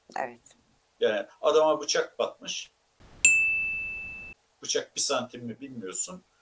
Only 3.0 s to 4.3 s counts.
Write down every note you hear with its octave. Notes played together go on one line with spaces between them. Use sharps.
E7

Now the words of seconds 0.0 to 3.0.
Evet. Yani adama bıçak batmış.